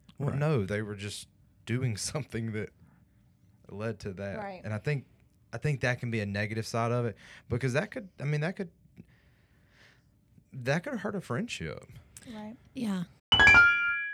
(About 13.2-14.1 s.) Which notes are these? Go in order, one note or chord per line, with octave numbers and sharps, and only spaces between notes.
F#7
G#6
D7
F6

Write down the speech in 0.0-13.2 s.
Well, Right. no, they were just doing something that led to that. Right. And I think I think that can be a negative side of it because that could I mean that could that could hurt a friendship. right. Yeah,